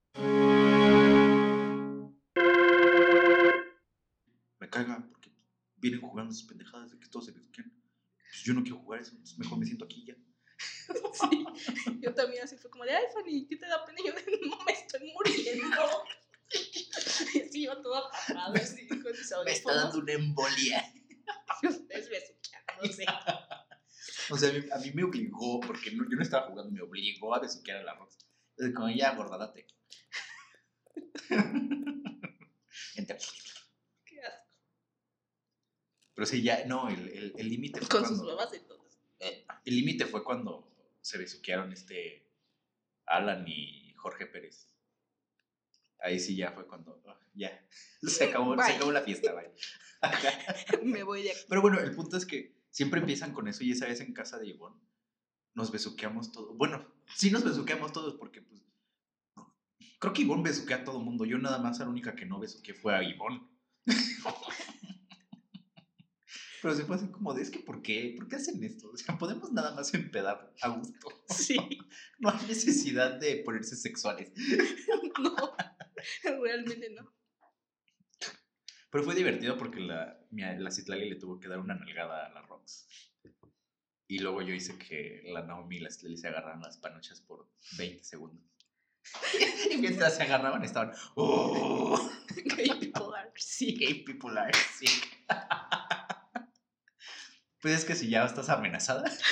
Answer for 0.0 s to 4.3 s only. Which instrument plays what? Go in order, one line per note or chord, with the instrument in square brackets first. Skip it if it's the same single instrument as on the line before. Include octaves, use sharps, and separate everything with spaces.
[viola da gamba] C#3 G#3 C#4
[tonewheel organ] F4 C5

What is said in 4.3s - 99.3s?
me caga porque vienen jugando sus pendejadas de que todos se besuquean. Pues yo no quiero jugar eso, mejor me siento aquí y ya. Sí. Yo también así fue como de, ay, Fanny, ¿qué te da pena? Y yo, no me estoy muriendo. Y así yo todo apagado, así con mis Me está dando audífonos. una embolia. Y ustedes besuqueándose. O sea, a mí, a mí me obligó, porque no- yo no estaba jugando, me obligó a besuquear a la Rox. Entonces, como ya, gordadate. Entra. Qué asco. Pero sí, ya, no, el el- el límite fue Con cuando- sus babas de todos. Eh, el límite fue cuando se besuquearon este Alan y Jorge Pérez. Ahí sí ya fue cuando ah, ya se acabó, se acabó la fiesta, vaya. Me voy de aquí. Pero bueno, el punto es que siempre empiezan con eso y esa vez en casa de Ivonne nos besuqueamos todos. Bueno, sí nos besuqueamos todos porque pues creo que Ivonne besuquea a todo mundo. Yo nada más la única que no besuqué fue a Ivonne. Pero se fue así como de, es que ¿por qué? ¿Por qué hacen esto? O sea, podemos nada más empedar a gusto. Sí, No hay necesidad de ponerse sexuales. no. Realmente no. Pero fue divertido porque la, la Citlali le tuvo que dar una nalgada a la Rox. Y luego yo hice que la Naomi y la Citlali se agarraran las panochas por 20 segundos. y mientras se agarraban estaban, ¡Oh! Gay people are sick. Gay people are sick. Pues es que si ya estás amenazada,